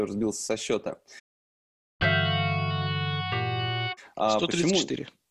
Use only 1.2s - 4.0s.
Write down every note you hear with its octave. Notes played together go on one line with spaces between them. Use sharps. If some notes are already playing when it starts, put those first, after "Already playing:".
G2 D3 E3 F#4 E5 F5 G6
A#2 G4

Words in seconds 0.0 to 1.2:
я уже сбился со счета.